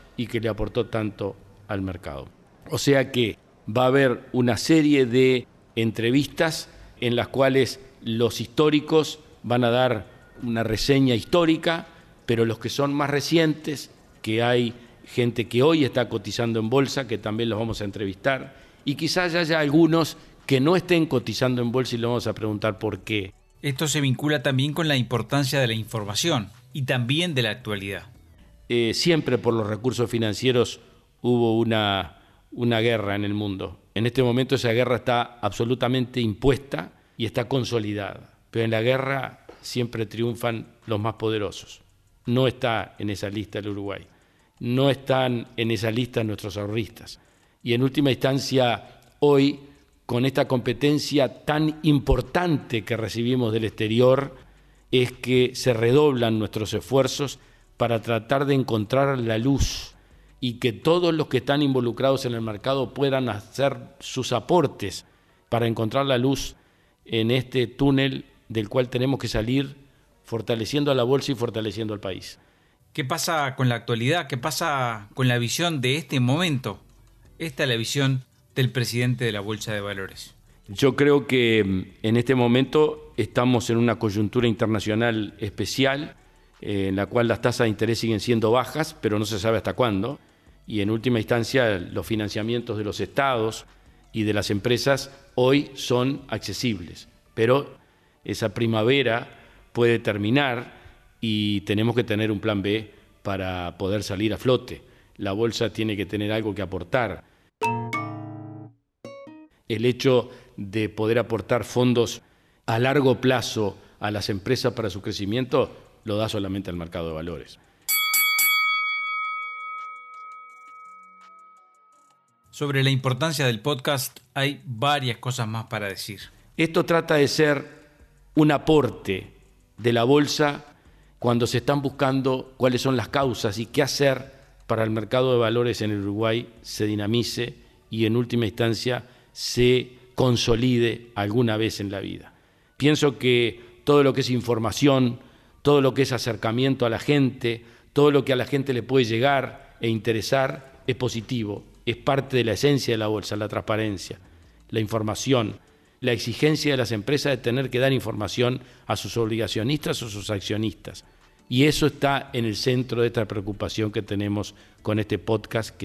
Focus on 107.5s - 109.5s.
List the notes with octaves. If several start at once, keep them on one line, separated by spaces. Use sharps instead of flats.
G2 A#2 A4 A#5 E7
A2 C#3 D#4 D6 C#7
C#5
D#4